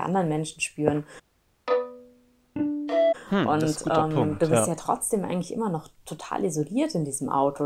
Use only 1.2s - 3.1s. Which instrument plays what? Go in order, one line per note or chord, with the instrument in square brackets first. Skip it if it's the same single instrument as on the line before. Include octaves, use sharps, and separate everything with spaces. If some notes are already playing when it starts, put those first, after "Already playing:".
[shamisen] B3 B4 D5
[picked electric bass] D4
[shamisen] E3 [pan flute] E5